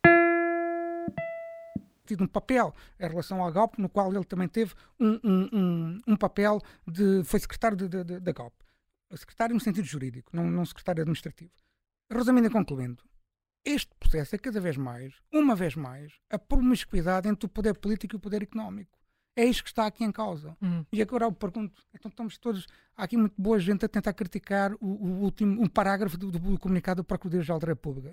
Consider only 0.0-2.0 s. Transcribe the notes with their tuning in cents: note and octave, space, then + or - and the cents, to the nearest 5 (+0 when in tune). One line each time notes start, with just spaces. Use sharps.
F4 -45
E5 +15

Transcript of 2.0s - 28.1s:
tido um papel em relação à Galp, no qual ele também teve um, um, um, um papel de. foi secretário da Galp. Secretário no sentido jurídico, não, não secretário administrativo. Resumindo e concluindo, este processo é cada vez mais, uma vez mais, a promiscuidade entre o poder político e o poder económico. É isto que está aqui em causa. Hum. E agora eu pergunto, então estamos todos, há aqui muito boa gente a tentar criticar o, o último um parágrafo do, do comunicado do Procurador-Geral da República.